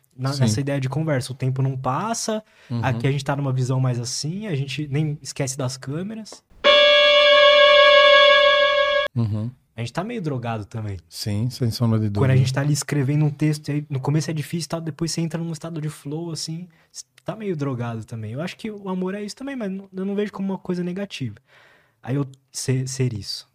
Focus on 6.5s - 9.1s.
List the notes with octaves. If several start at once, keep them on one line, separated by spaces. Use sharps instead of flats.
C#5 D5 G#6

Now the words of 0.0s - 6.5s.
Na, nessa ideia de conversa. O tempo não passa, uhum. aqui a gente tá numa visão mais assim, a gente nem esquece das câmeras.